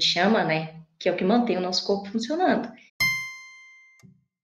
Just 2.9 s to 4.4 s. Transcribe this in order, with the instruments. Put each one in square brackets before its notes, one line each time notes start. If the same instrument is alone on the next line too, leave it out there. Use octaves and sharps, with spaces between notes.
[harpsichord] C6